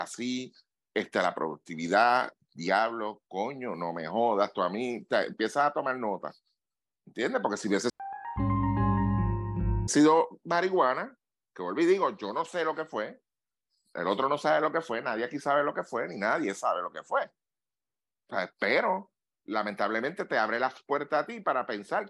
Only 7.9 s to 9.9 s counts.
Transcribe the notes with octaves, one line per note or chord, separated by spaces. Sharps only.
G5
G#5
A#5
A#1 G#2 G3 C#4 C6
C6
A#5
A#1 G#2 G3 C#4 G#5
A#5
G#1 G#2 F3
G#1 G#2 F3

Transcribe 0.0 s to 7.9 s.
así, esta es la productividad, diablo, coño, no me jodas tú a mí, te, empiezas a tomar notas, ¿entiendes? Porque si hubiese